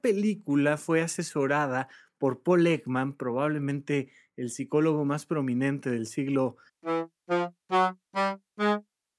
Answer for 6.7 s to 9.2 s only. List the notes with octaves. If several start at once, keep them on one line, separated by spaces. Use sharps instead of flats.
E3
F3
F#3
G3
G#3